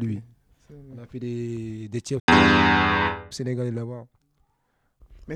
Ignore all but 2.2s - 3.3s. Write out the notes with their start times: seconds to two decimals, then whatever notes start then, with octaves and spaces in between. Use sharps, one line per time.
2.28 E2 G2